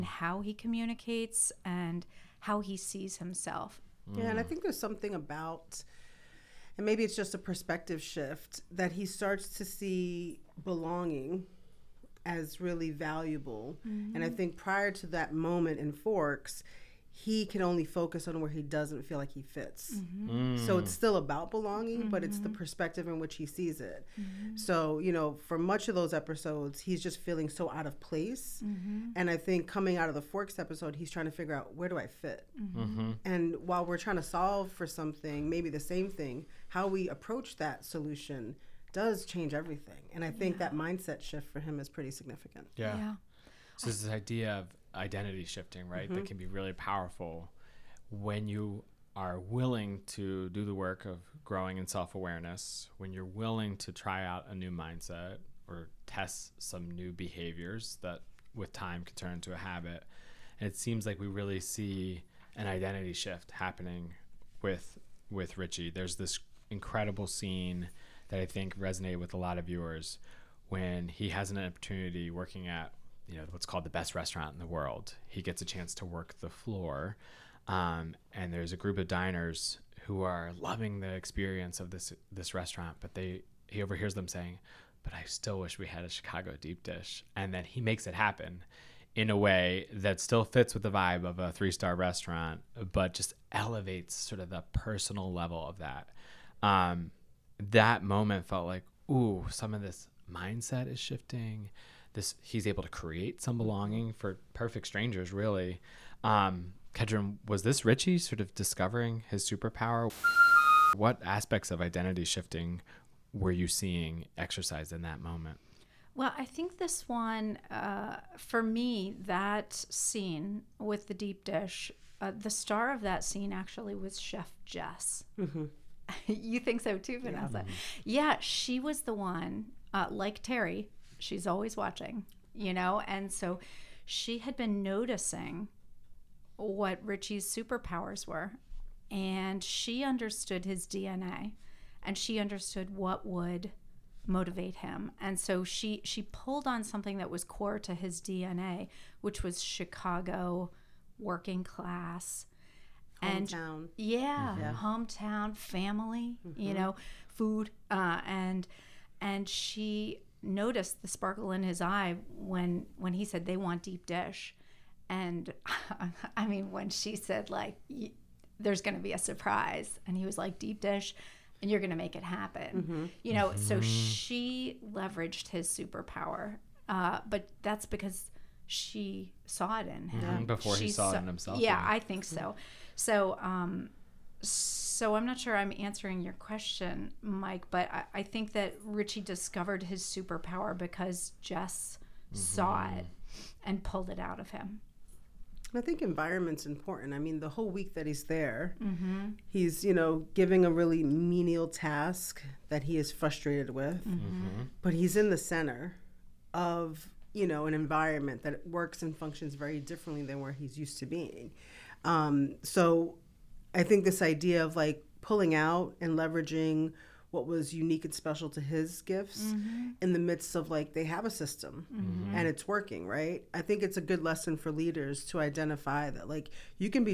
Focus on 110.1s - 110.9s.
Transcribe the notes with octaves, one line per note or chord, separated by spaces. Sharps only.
F6
F6
D#6